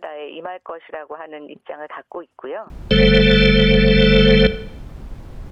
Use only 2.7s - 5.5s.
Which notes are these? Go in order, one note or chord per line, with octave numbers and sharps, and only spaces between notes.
F#1 D3 G3 A3 A4 C5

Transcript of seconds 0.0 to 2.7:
다해 임할 것이라고 하는 입장을 갖고 있고요.